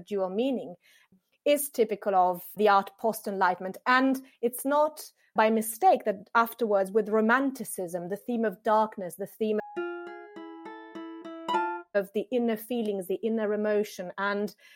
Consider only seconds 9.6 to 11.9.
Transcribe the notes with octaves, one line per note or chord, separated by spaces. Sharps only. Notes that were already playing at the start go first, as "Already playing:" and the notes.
Already playing: G#5
F4
G#4
E4
A4
E4
E4
B5
F4 A5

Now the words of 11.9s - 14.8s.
of the inner feelings, the inner emotion, and